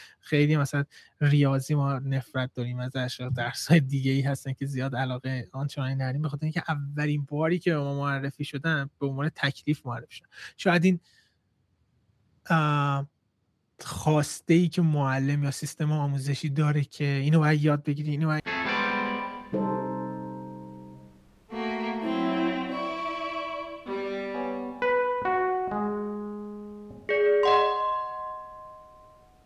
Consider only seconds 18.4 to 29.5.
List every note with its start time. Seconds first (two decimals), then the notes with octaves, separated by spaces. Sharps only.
18.46 F2 A3 G#4 A4
18.65 G3 G#3 B3 B4 C5 D5
19.52 C3 G3 D#4 A4 C5
21.51 A3 A#3 F#4
22.02 F#3 C4 E4
22.69 E4 D5 C#6
23.86 G3 B3
24.34 B3 C#5 G#5
24.82 B4
25.25 F#4
25.71 G#3
27.09 G#4 D5
27.43 D#5 F#5 C6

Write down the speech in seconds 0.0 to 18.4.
خیلی مثلا ریاضی ما نفرت داریم ازش درس های دیگه ای هستن که زیاد علاقه آنچنانی نریم بخاطر اینکه اولین باری که به ما معرفی شدن به عنوان تکلیف معرفی شدن. شاید این خواسته ای که معلم یا سیستم آموزشی داره که اینو باید یاد بگیری اینو باید